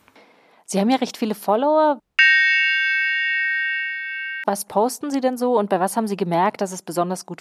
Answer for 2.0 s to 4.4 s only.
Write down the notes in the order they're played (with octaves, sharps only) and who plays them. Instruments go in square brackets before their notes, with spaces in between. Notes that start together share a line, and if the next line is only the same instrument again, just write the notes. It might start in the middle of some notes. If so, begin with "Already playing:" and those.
[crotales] G6 A#6 C#7 E7 F7